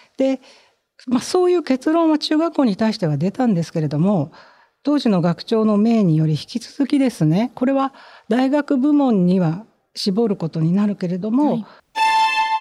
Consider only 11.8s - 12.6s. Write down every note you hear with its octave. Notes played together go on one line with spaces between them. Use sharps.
A5 C6